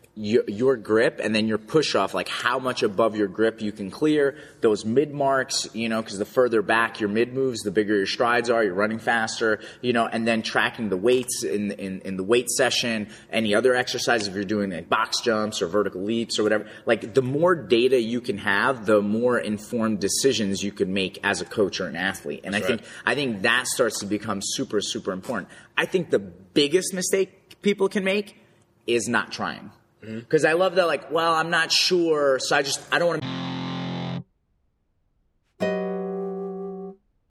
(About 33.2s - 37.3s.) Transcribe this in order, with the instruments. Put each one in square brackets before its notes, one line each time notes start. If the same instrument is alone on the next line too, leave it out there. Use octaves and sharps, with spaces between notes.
[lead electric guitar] F2 C3
[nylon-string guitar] F#3 B4 D#5 [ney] G4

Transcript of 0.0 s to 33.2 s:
your, your, grip and then your push off, like how much above your grip you can clear. Those mid marks, you know, because the further back your mid moves, the bigger your strides are. You're running faster, you know, and then tracking the weights in, in, in the weight session, any other exercises if you're doing like box jumps or vertical leaps or whatever. Like the more data you can have, the more informed decisions you can make as a coach or an athlete. And That's I right. think I think that starts to become super super important. I think the biggest mistake people can make is not trying. Because mm-hmm. I love that, like, well, I'm not sure, so I just, I don't want to